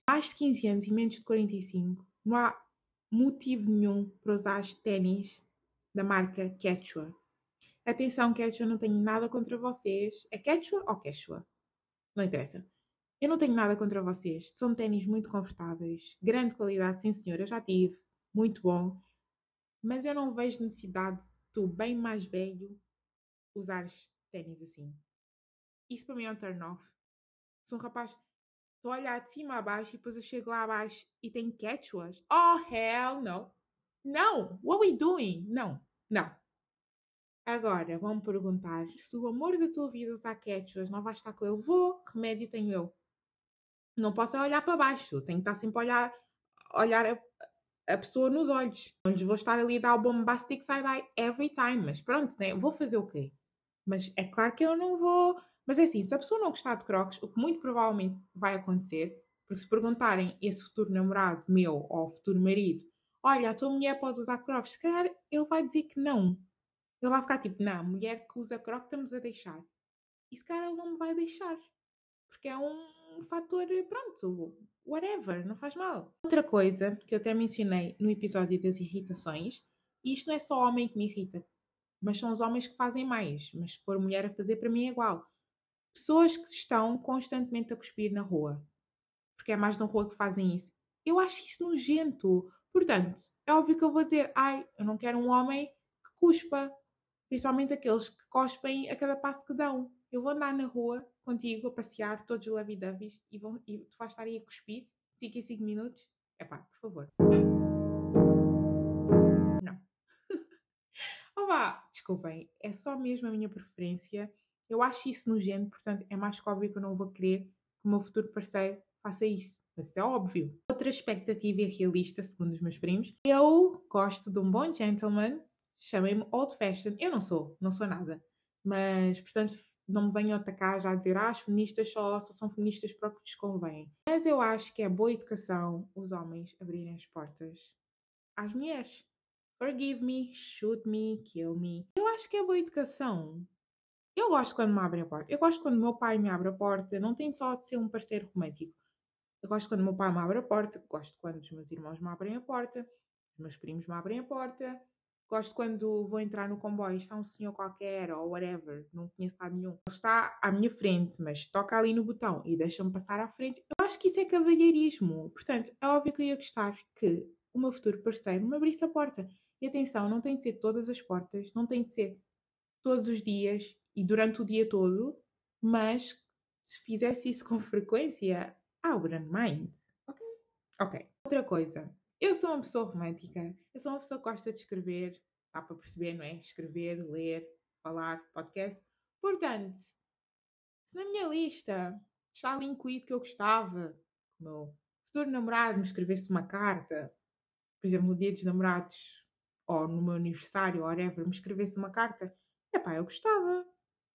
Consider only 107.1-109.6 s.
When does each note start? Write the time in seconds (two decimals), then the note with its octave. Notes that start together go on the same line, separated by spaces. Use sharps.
107.20 F2 D#3 G#3
108.14 F2 D#3 G#3
109.09 F2 D#3 G#3